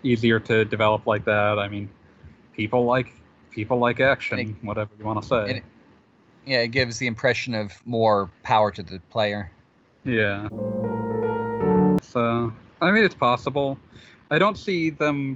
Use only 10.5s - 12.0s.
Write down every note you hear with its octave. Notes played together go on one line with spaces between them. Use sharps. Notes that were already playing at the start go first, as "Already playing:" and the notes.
Already playing: A#1 A2 G3 A#3
C5
A#4
A4
A#4
F#1 F#2 D3 F#3 A4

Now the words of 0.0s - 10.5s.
easier to develop like that. I mean, people like people like action, And whatever you want to say. it- yeah, it gives the impression of more power to the player. Yeah,